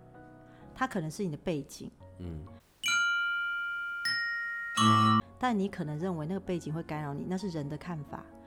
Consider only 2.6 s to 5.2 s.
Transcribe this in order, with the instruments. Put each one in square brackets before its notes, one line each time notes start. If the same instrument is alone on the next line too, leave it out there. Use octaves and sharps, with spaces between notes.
[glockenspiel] F6 D7 F#7
A#6
[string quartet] A2 E6 [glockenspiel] C#6 D6 F#7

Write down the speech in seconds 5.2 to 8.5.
但你可能认为那个背景会干扰你，那是人的看法。